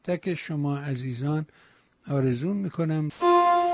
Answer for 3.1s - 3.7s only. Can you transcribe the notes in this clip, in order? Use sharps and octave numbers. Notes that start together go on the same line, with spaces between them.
F4